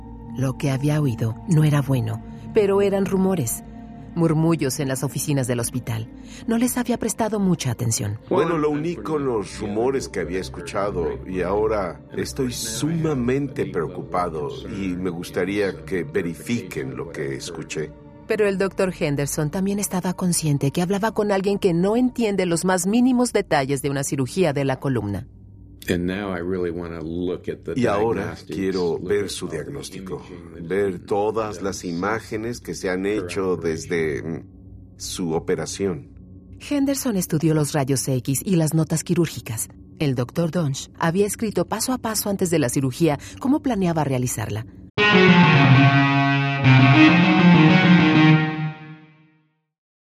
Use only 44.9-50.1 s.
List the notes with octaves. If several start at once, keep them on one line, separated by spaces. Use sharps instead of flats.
G#3
F#3
F3
D#3
C#3
C3
C#3
C3
C#3
D#3
F3
F#3
F3
D#3
F#3
F3
D#3
D#3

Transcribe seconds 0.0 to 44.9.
Lo que había oído no era bueno, pero eran rumores murmullos en las oficinas del hospital. No les había prestado mucha atención. Bueno, lo único los rumores que había escuchado y ahora estoy sumamente preocupado y me gustaría que verifiquen lo que escuché. Pero el doctor Henderson también estaba consciente que hablaba con alguien que no entiende los más mínimos detalles de una cirugía de la columna. Y ahora quiero ver su diagnóstico, ver todas las imágenes que se han hecho desde mm, su operación. Henderson estudió los rayos X y las notas quirúrgicas. El doctor Donch había escrito paso a paso antes de la cirugía cómo planeaba realizarla.